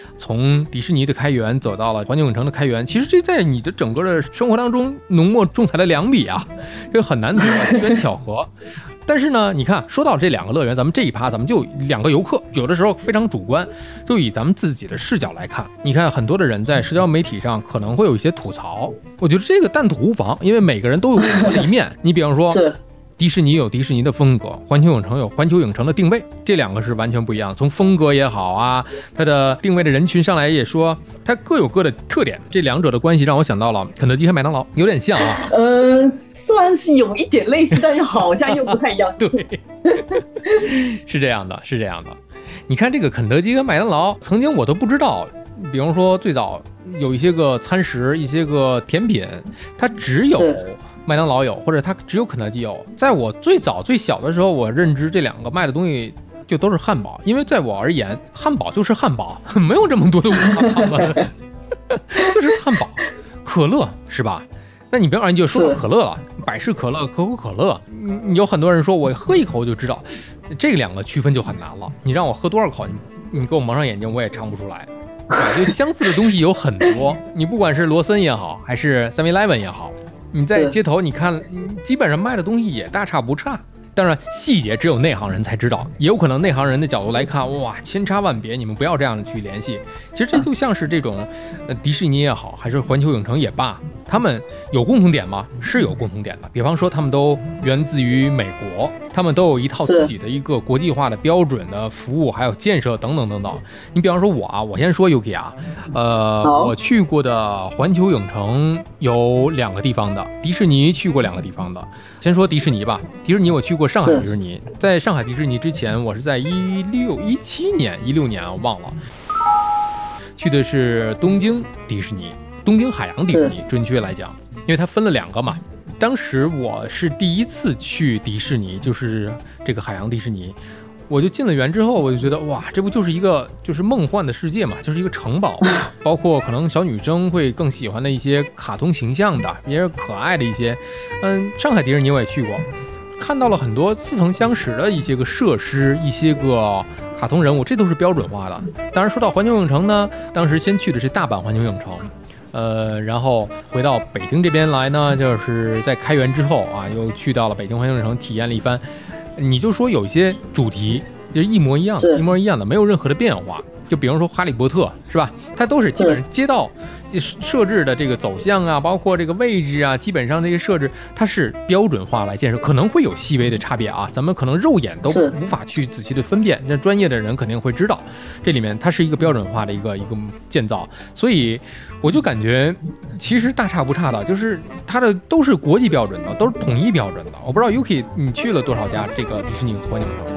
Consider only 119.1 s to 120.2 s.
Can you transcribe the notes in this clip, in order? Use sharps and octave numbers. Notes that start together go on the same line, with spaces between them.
D#6
E6
A#5
G#5